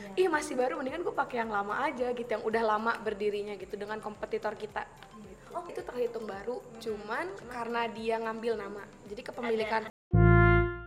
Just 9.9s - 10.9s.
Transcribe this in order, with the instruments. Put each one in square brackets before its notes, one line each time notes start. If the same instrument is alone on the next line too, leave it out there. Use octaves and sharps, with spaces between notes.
[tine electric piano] A1 [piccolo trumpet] F4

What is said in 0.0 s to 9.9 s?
Ih masih baru mendingan gue pakai yang lama aja gitu, yang udah lama berdirinya gitu dengan kompetitor kita. Oh itu terhitung baru, cuman karena dia ngambil nama, jadi kepemilikan.